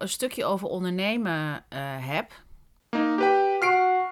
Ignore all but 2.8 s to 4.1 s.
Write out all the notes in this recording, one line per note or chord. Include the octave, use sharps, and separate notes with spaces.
A#3 D#4
G4 B4 G5
F#4 F6 C7 D7